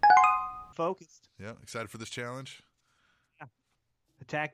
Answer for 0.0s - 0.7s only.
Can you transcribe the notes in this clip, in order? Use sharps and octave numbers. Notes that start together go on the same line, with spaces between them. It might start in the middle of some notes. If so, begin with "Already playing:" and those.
G#5
F#5
C6
D#6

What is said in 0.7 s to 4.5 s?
focused. Yeah, excited for this challenge. Attack